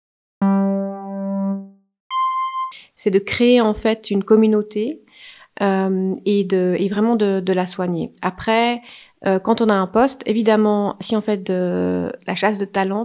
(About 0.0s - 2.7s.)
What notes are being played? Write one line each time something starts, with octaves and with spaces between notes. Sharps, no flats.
G3
C6